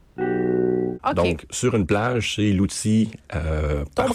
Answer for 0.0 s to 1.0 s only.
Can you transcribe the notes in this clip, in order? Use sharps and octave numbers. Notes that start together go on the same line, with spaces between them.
B1 F#4 G4